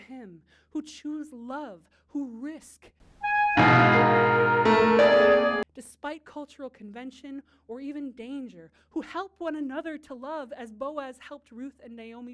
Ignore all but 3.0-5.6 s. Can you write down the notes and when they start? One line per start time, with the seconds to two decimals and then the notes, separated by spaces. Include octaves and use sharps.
3.23 G#5
3.57 G#2 B2 E4 F5
3.94 A#4
4.65 A3
4.99 A#3 C4 G#4 D5